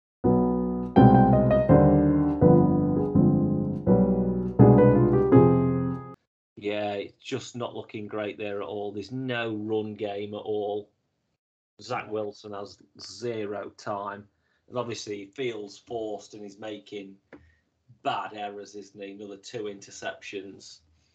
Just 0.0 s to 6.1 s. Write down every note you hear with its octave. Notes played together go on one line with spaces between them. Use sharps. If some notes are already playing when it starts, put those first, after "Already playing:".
B1 B2 B3
C2 B2 G#3 C4 G5
G5
D#5
D#5
D#2 D3 G3 D4 C5
G1 F2 D3 F3 B3 B4
G#4
G1 F2 D3 G#3 C4
B1 B2 G3 B4
C2 B2 G#3 B3 D4 G#4
B4
F4
G4
F2 C3 F3 C4 G#4